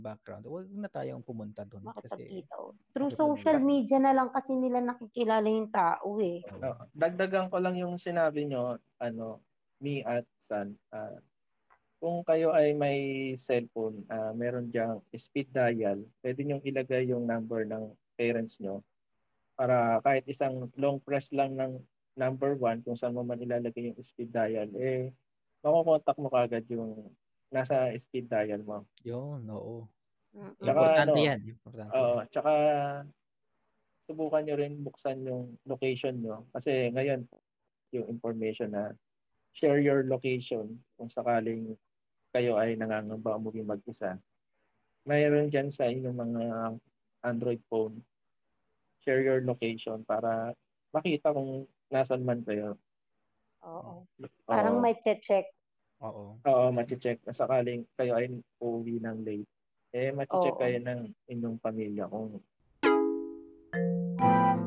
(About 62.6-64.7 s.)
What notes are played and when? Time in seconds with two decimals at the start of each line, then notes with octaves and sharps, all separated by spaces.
62.83 C#4 E4 G#4
63.73 F3 A#4 C5
64.19 A2 F3 B3 B4 G5 B5